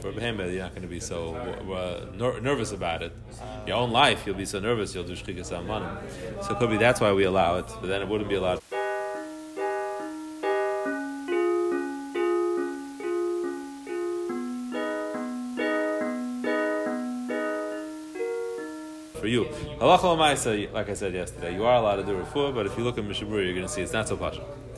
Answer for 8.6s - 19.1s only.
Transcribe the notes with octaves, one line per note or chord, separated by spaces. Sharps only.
G4 B4 D#5 G#5
D#4
G4 B4 D#5 G#5
D#4
G4 B4 D#5 G#5
C#4
F4 G#4
C#4
F4 G#4
C#4
F4 G#4
C#4
F4 G#4
B3
D#4 G#4 B4 D#5
B3
D#4 G#4 B4 D#5
B3
D#4 G#4 B4 D#5
B3
D#4 G#4 B4 D#5
D#4
F#4 A#4
D#4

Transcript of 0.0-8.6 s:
For a behema, you're not going to be so uh, ner- nervous about it. Your own life, you'll be so nervous, you'll do shchikas amanim. So it could be that's why we allow it, but then it wouldn't be allowed